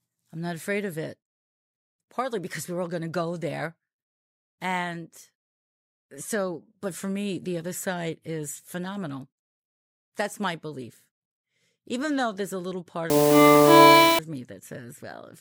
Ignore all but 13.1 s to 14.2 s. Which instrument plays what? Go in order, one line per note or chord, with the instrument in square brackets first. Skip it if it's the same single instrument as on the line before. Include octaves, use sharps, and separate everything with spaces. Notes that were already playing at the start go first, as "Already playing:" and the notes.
Already playing: [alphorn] D3
[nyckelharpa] D4
E4